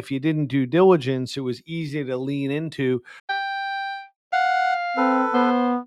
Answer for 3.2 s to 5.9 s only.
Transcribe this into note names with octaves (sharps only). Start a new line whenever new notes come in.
G5
F5 F#5
C4 A4 B4
B3 C5